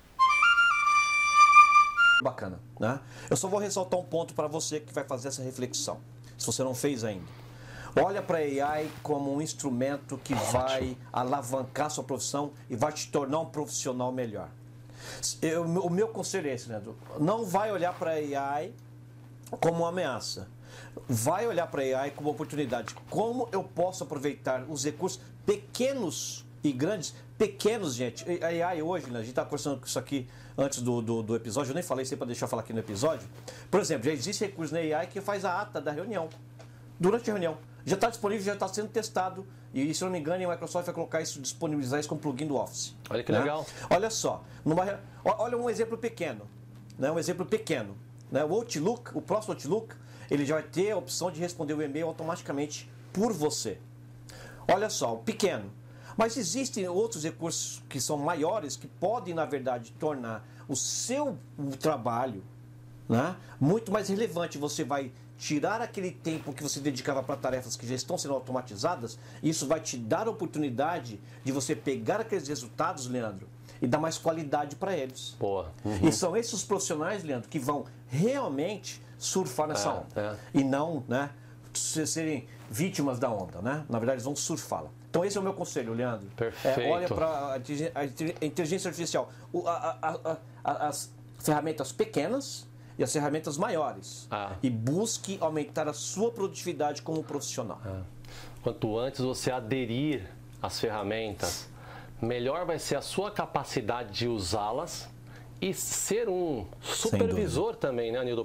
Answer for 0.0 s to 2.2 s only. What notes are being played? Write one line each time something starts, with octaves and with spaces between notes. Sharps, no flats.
C6
D6
F6
F6
D6
D6
F6